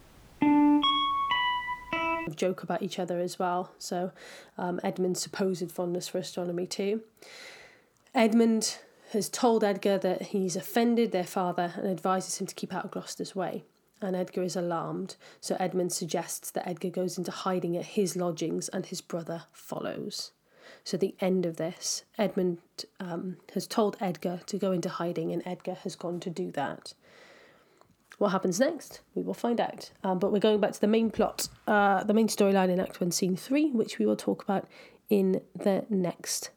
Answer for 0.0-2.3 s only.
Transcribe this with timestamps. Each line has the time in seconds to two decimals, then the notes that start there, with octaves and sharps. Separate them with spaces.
0.42 D4
0.83 C#6
1.31 B5
1.93 E4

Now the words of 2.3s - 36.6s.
of joke about each other as well. So um, Edmund's supposed fondness for astronomy too. Edmund has told Edgar that he's offended their father and advises him to keep out of Gloucester's way. And Edgar is alarmed, so Edmund suggests that Edgar goes into hiding at his lodgings and his brother follows. So, the end of this, Edmund um, has told Edgar to go into hiding, and Edgar has gone to do that. What happens next? We will find out. Um, but we're going back to the main plot, uh, the main storyline in Act 1, Scene 3, which we will talk about in the next